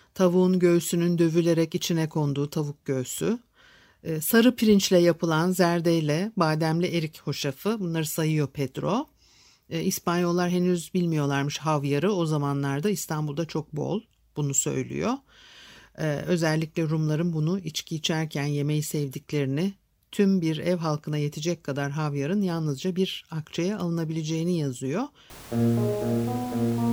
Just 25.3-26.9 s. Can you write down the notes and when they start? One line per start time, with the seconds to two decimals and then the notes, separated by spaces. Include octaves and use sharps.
25.52 A#2
25.77 G#3
26.02 A#2
26.27 B3
26.52 A#2
26.78 A#3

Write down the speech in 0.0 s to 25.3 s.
tavuğun göğsünün dövülerek içine konduğu tavuk göğsü, sarı pirinçle yapılan zerdeyle bademli erik hoşafı bunları sayıyor Pedro. E, İspanyollar henüz bilmiyorlarmış havyarı o zamanlarda İstanbul'da çok bol bunu söylüyor. E, özellikle Rumların bunu içki içerken yemeyi sevdiklerini tüm bir ev halkına yetecek kadar havyarın yalnızca bir akçeye alınabileceğini yazıyor.